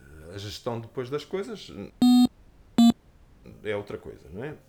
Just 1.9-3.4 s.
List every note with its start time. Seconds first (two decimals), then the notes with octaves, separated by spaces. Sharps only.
2.02 B3
2.78 A#3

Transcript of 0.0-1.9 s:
a gestão depois das coisas